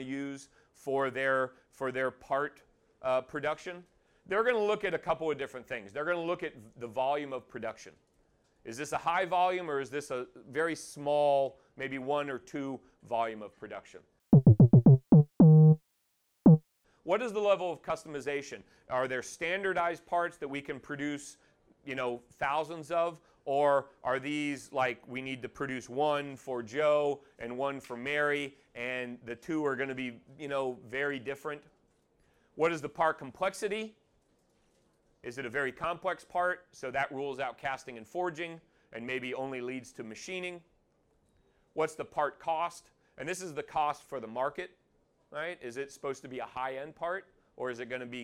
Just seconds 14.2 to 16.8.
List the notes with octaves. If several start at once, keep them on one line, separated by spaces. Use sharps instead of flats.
C3
G#2
A#2
A#2
C3
D3
D#3
D#3